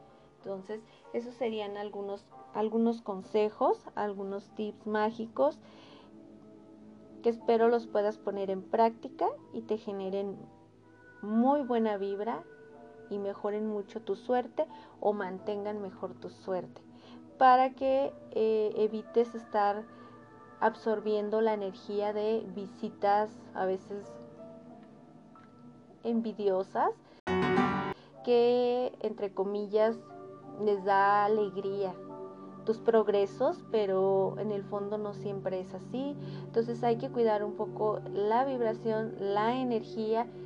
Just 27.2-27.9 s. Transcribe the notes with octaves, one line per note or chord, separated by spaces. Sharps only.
F#2 F#4
D3 F#4
G3 G4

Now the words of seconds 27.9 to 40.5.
que entre comillas les da alegría tus progresos, pero en el fondo no siempre es así. Entonces hay que cuidar un poco la vibración, la energía